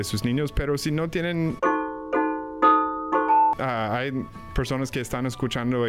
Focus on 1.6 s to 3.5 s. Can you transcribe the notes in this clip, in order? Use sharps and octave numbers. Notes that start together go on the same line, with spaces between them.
D#4 F#4 A4 C5 C#6
D#4 F#4 A4 C5
D#4 F#4 A4 C5 D#6
D#4 F#4 A4 C5 C#6
A5